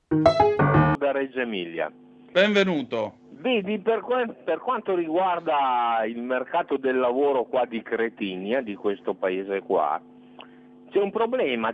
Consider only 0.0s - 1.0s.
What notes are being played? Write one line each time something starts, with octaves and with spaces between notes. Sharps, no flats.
D#3
E5
G#4
G1
D#2